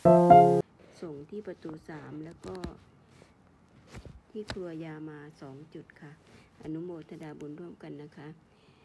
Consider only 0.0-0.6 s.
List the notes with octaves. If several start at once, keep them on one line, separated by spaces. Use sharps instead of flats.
F3 E5
C#3 F5